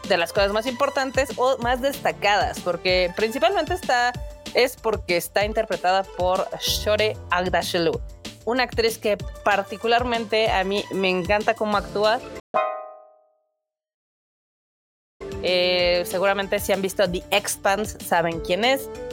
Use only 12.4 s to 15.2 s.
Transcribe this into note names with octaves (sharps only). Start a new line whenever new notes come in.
D#5 E5 F#5 G5 C6 D#6